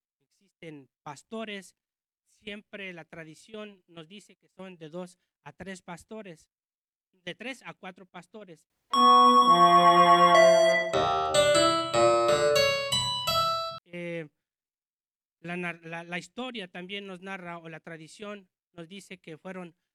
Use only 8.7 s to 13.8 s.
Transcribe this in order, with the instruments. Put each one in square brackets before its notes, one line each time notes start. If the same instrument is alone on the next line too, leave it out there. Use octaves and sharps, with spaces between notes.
[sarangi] B3 [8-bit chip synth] C#6
[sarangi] F3
[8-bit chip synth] E5
[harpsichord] D#2
D4
E4
A#2
D3
C#5
B5
E5